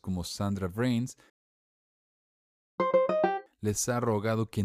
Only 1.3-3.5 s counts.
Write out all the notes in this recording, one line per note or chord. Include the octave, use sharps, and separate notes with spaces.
C5
C5
D#5
G4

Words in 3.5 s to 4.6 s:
les ha rogado que